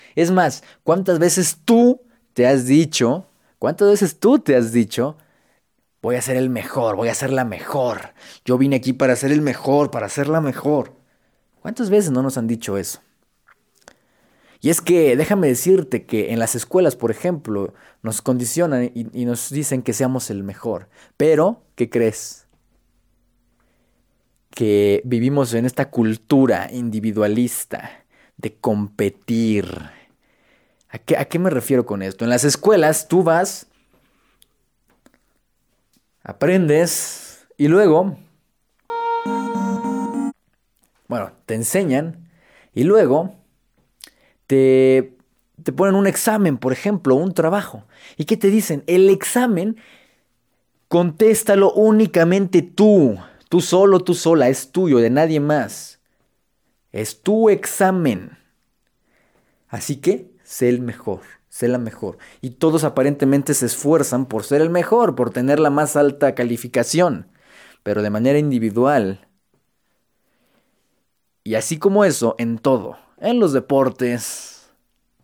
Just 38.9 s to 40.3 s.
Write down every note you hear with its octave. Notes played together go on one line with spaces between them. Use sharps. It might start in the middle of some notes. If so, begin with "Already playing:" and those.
Already playing: A#4
G#3 C4
G3 A#3
G#3 C4
A#3 C#4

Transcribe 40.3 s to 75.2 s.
bueno, te enseñan y luego te, te ponen un examen, por ejemplo, un trabajo. ¿Y qué te dicen? El examen, contéstalo únicamente tú. Tú solo, tú sola, es tuyo, de nadie más. Es tu examen. Así que sé el mejor, sé la mejor. Y todos aparentemente se esfuerzan por ser el mejor, por tener la más alta calificación, pero de manera individual. Y así como eso, en todo, en los deportes,